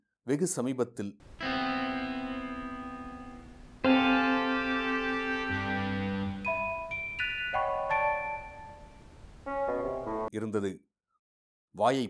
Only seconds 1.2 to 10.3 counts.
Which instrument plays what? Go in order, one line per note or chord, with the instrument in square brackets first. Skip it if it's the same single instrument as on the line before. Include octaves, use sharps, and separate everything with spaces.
[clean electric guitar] B3 C4 E4
[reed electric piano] C4 [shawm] G4 [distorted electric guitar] A4 [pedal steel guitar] C5 F5 G#5
[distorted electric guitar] G2
[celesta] E5 B5 D#7
D7
F#6 A6 B6 D#7 F7
C#5 D#5 F#5 G5 B5 C#6
D5 A5 A6 D7
[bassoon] C#4
B2
C3
A2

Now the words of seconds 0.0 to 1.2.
வெகு சமீபத்தில்